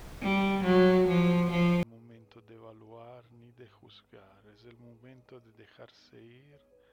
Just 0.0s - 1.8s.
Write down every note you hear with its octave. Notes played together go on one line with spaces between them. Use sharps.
G3
F#3
F3
F3